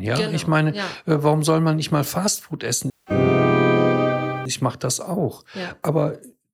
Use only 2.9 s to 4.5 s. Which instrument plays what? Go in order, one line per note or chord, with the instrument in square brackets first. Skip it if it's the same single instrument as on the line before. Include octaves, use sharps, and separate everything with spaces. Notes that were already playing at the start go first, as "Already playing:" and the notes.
[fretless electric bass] G2 C3 [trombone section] F3 G#3 B3 [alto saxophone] D#4 [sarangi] G4